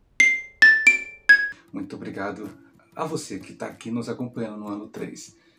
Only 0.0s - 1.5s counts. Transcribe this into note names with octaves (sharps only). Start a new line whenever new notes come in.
C7
A6
D7
G#6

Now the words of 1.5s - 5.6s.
Muito obrigado a você que está aqui nos acompanhando no ano 3.